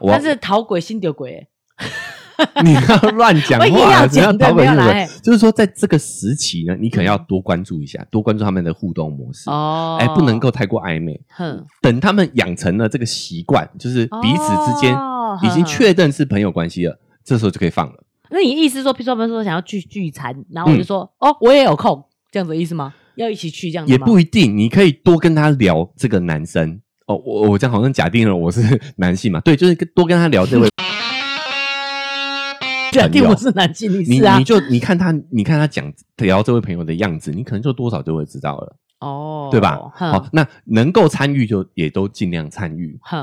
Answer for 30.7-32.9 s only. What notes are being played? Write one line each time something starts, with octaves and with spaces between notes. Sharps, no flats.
F#3
G#3
A#3
C4
C#4
D#4
C4
C#4
C4